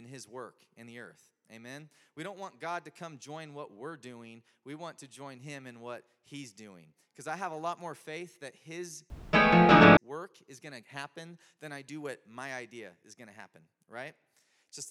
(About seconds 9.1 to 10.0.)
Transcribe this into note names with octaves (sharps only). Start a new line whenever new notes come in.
G#3 A3 B3 C#5 G5
F3
D3 E3 A3 B3 D4 D#4
G#2 D3 F3 G#3 A3 C#4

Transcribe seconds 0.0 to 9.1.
in his work in the earth Amen. We don't want God to come join what we're doing. We want to join him in what he's doing. Because I have a lot more faith that his